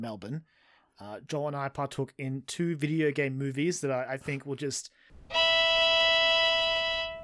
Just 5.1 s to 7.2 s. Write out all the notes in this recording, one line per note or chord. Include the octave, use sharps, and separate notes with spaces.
E5 B5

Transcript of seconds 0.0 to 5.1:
Melbourne, uh, Joel and I partook in two video game movies that I, I think will just